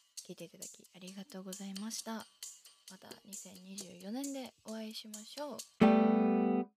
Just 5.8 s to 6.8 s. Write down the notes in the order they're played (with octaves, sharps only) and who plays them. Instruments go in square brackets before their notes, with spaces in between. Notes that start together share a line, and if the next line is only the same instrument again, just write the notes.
[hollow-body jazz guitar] G3 A3 B3 G4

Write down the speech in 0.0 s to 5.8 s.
聞いていただきありがとうございました。また2024年でお会いしましょう。